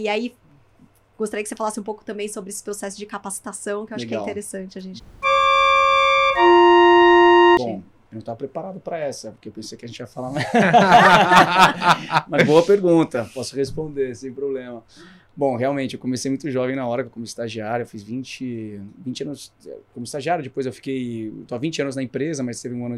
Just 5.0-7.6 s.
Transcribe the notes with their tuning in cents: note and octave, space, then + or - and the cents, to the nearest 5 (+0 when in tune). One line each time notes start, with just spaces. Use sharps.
C#5 -30 D6 +0
F4 +0 A#5 +0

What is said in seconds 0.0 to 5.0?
E aí, gostaria que você falasse um pouco também sobre esse processo de capacitação, que eu acho Legal. que é interessante a gente...